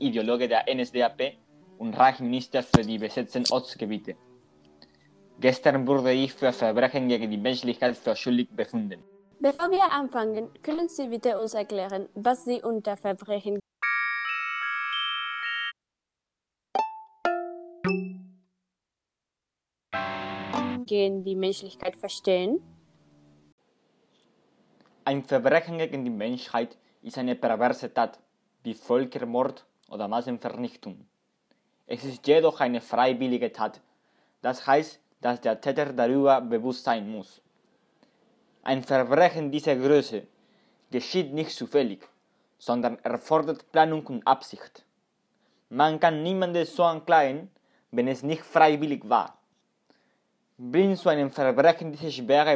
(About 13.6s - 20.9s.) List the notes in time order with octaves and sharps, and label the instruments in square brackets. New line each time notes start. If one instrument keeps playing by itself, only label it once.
[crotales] D6 F6 G#6 A#6 C#7 D7
E6 D#7 E7
F6 G#6
G7
A#6 E7 F7
[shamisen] G5 A5
F4 E5
[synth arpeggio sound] F#3 G4 E7
[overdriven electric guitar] G2 F#3 [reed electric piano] E5 G5 C6
[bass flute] B3 [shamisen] C#4 D4 D5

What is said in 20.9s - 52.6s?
gegen die Menschlichkeit verstehen? Ein Verbrechen gegen die Menschheit ist eine perverse Tat, wie Völkermord oder Massenvernichtung. Es ist jedoch eine freiwillige Tat. Das heißt, dass der Täter darüber bewusst sein muss. Ein Verbrechen dieser Größe geschieht nicht zufällig, sondern erfordert Planung und Absicht. Man kann niemanden so anklagen, wenn es nicht freiwillig war. Bin zu einem Verbrechen diese Schwere